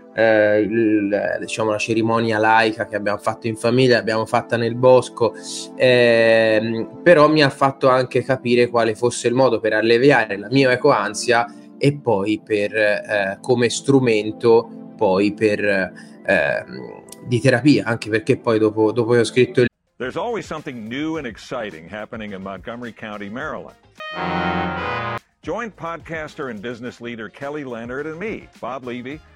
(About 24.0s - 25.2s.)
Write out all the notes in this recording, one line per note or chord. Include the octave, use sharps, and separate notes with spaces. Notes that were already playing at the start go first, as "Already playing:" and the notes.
Already playing: D#5
F2 D#3 F#3
A#2 G#3 B4